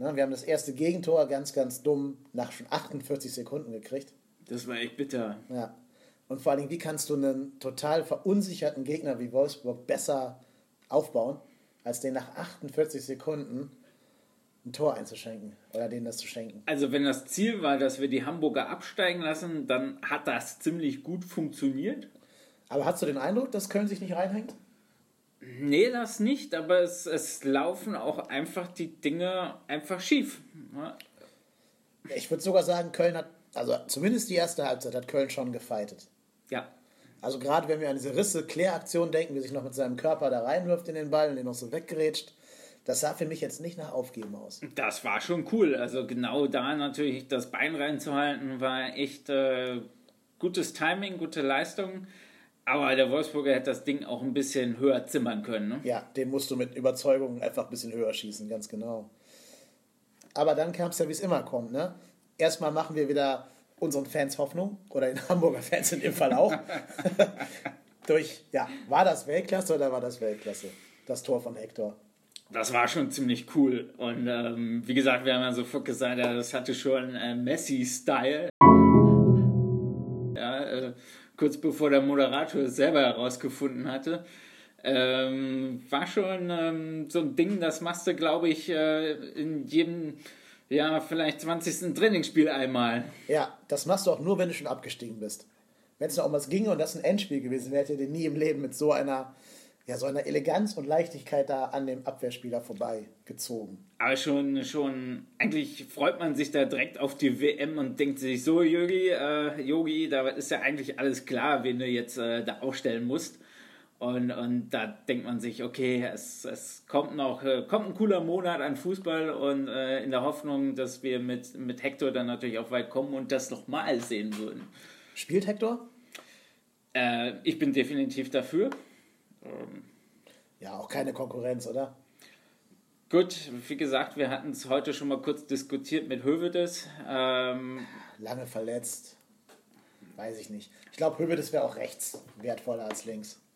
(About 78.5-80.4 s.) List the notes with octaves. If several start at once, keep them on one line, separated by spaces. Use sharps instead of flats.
F2 C#3 F#3 A3 B5 C#6
E2 C3 F3 G#3
B2 G3